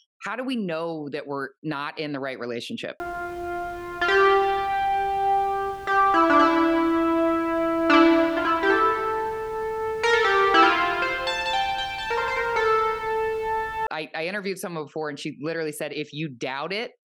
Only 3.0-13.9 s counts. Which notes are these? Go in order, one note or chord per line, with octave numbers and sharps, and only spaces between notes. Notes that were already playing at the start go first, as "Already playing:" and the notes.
Already playing: F4
F4
G4
G4
E4
D4
E4
D4
E4
F4
E4
G4
A4
A#4
A4
G4
E4
F4
C5
A5
A5
G5
G5
A5
A#4
C5
C5
A#4
A4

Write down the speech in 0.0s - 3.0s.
How do we know that we're not in the right relationship?